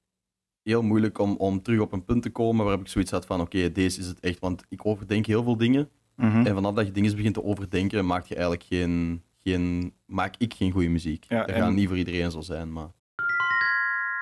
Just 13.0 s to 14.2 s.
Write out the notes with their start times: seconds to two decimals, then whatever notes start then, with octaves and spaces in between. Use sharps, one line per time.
13.19 F6
13.29 B6
13.40 C6
13.51 A#6
13.61 G#6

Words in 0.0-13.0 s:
heel moeilijk om, om terug op een punt te komen waarop ik zoiets had van, oké, deze is het echt. Want ik overdenk heel veel dingen. Mhm. En vanaf dat je dingen begint te overdenken, maak je eigenlijk geen, geen, maak ik geen goede muziek. Ja, dat en- gaat niet voor iedereen zo zijn, maar...